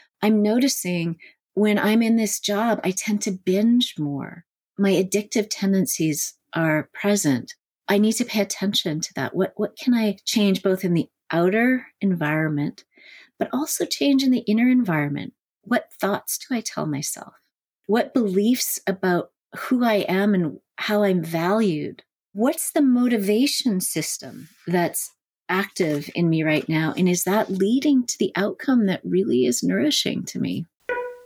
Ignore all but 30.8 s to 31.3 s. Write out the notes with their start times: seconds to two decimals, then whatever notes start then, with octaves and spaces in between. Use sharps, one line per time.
30.89 B4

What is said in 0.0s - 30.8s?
I'm noticing when I'm in this job, I tend to binge more. My addictive tendencies are present. I need to pay attention to that. What, what can I change both in the outer environment, but also change in the inner environment? What thoughts do I tell myself? What beliefs about who I am and how I'm valued? What's the motivation system that's active in me right now? And is that leading to the outcome that really is nourishing to me?